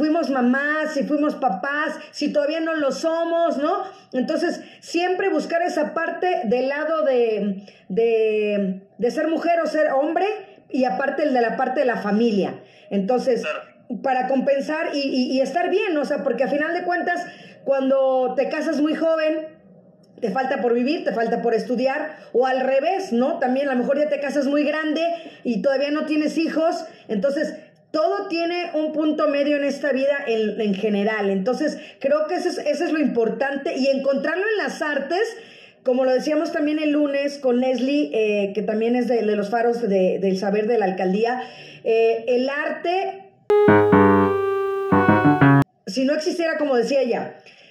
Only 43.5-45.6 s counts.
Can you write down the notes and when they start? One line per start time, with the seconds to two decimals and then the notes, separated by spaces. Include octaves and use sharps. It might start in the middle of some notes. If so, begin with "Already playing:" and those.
Already playing: G#4
43.68 G#2
43.92 G2 G4
44.91 G2 F#4
45.08 G#2
45.24 D3
45.41 C#3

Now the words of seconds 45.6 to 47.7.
si no existiera, como decía ella,